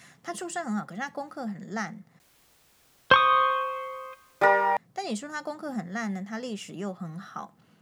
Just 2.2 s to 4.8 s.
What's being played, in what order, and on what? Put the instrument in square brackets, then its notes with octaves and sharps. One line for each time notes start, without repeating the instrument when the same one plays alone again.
[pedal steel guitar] C5 C#6 D#6
[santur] G3 A#4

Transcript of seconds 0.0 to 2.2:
他出身很好，可是他功课很烂。